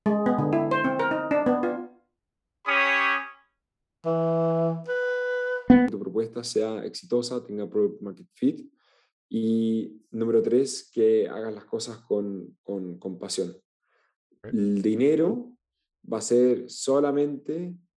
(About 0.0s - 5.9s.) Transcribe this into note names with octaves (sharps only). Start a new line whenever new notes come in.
G#3
B3
D3
E4
C5
C4
A#4
D#4
D4
B3
F4
C#4 G4 C#5 B5 D#6
E3
B4
B3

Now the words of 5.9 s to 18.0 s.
tu propuesta sea exitosa, tenga product market fit. Y número tres, que hagas las cosas con, con, pasión. El dinero va a ser solamente